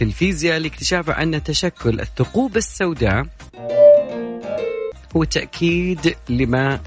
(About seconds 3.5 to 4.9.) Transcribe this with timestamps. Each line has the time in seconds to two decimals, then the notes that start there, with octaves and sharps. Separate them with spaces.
3.53 A#2 F#4
3.69 B2 F4 G4 B4 D5
3.94 D2 C4
4.09 F3 A#3
4.41 D#2 G#2 G3 G#3 G#5
4.58 A4 A#4 C5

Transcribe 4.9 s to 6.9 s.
هو تأكيد لما